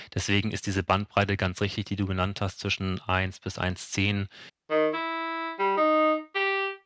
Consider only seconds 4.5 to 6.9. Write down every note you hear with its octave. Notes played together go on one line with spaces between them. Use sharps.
D#3
E4
G3
D#4
G4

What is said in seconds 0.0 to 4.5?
Deswegen ist diese Bandbreite ganz richtig, die du genannt hast, zwischen 1 bis 1,10